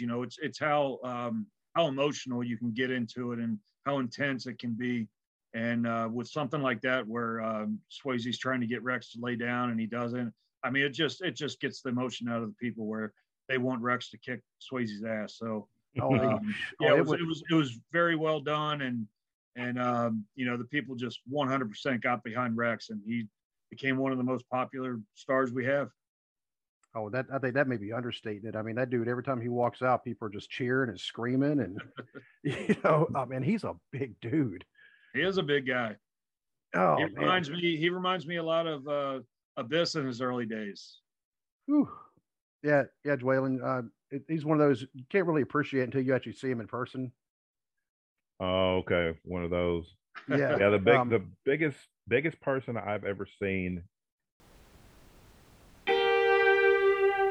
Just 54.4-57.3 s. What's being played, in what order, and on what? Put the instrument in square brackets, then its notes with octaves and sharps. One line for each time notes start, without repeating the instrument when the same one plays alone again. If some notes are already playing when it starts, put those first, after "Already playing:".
[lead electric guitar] G4 [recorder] A#4